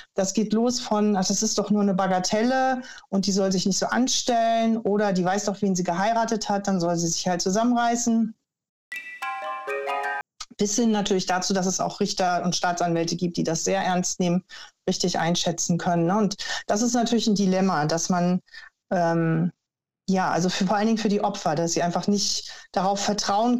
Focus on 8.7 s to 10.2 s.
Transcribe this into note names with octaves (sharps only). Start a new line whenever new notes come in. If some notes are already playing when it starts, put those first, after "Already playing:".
B6 D7 E7
G5 C6 F6 G#6 D7 E7
D#5 C6 D6
G#4 C#5 D#6 A#6 D7 D#7
F5 F#5 G#5 B5 D#6 D#7
G#5 B5 G6 A6 A#6